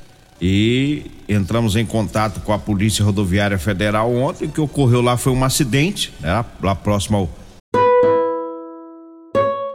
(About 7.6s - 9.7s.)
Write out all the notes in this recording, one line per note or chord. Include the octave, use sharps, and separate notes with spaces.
B4
E4
C#5